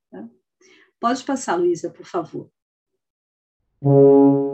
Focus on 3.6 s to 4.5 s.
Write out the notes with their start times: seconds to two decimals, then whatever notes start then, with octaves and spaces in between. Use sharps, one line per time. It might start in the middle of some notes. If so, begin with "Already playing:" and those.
3.85 C#3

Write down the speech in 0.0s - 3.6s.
Né? Pode passar, Luísa, por favor.